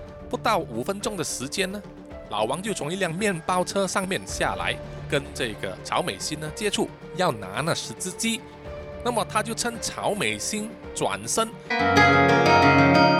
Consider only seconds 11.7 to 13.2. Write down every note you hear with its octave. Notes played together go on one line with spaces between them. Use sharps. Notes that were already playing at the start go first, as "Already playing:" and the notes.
Already playing: A#3 B3 B4
F#2
C#3 G#4
F3
A#3 F4
F#2 D#4
C#3
F3
C#3 D#4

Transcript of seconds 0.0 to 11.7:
不到五分钟的时间呢。老王就从一辆面包车上面下来，跟这个曹美心呢接触，要拿那十只鸡。那么他就趁曹美心转身，